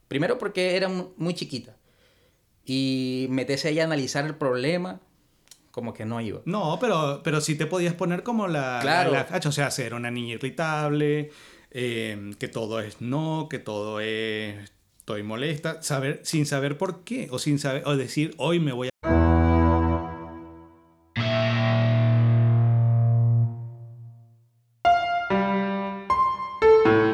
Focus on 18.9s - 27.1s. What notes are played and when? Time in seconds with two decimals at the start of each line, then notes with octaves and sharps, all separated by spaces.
19.05 E2 E4
21.17 A#2 E5
24.85 F5
25.30 G3
26.10 C6
26.62 A4
26.85 A2